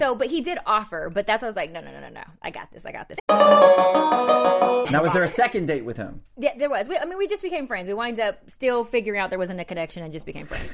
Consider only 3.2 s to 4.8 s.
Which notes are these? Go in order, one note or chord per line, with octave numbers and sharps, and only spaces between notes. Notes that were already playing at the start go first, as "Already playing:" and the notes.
G#3 D#5
D5
G#3
D5
F#3 C#5
F#3
D#4
B3
B3 D#5
F#3
B3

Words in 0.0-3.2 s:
So, but he did offer. But that's why I was like, no, no, no, no, no. I got this. I got this.